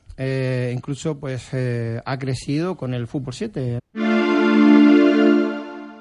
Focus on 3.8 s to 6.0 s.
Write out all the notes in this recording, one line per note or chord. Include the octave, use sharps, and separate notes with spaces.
A3 D4 F4 F5